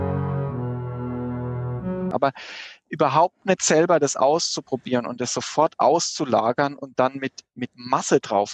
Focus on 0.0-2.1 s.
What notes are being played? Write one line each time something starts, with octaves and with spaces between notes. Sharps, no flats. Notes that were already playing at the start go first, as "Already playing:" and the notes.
Already playing: F#2 C#3
E2 B2
C#2 F#3